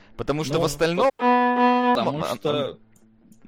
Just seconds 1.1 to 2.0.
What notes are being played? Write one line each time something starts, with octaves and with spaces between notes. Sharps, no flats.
B3
B3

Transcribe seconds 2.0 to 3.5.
Потому что...